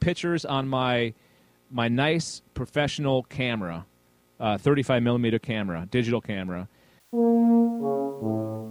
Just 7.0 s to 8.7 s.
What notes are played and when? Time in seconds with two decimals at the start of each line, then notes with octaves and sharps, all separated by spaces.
7.14 A#3
7.80 C#3
8.22 A2